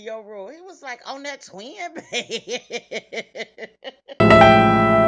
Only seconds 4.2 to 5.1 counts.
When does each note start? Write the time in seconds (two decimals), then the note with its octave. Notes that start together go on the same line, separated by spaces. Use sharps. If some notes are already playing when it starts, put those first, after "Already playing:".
Already playing: A1 A2 F3 G#3 E5
4.30 E5
4.41 G5